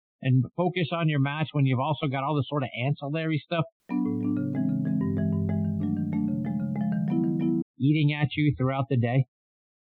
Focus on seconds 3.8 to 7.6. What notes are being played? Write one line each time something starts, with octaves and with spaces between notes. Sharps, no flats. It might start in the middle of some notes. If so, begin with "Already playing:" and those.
F#3 B3 D4
A2
F#3 B3 D4
C#3
E3 G#3 C4
C#3
E3 G#3 C4
G2
E3 G#3
G2
E3 G#3
D#3
F#3 A3 D4
D#3
F#3 A3 D4
C#3
F3 G#3
C#3
F3 G#3
D#3
F#3 B3 E4
D#3
F#3 B3 E4